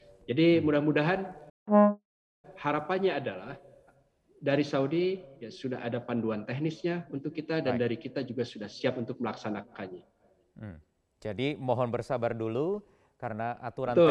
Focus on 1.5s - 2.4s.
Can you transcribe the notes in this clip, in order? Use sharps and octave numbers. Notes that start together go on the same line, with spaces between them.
G#3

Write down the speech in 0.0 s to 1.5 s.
Jadi mudah-mudahan